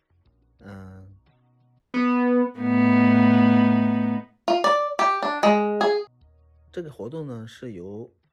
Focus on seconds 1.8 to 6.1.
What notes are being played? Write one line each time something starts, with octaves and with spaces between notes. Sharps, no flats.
B3
A2 B3 D#4
F4
D5
G4
D4
G#3
G#4